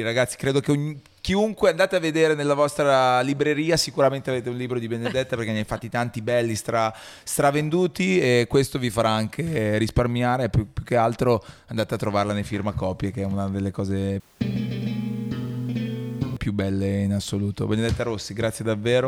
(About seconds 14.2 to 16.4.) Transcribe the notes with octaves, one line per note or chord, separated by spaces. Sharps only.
B2 G3 A3
G#3 A#3
G3 A3
A3
G#3 A#3
B2
A#3
A3 B3
B2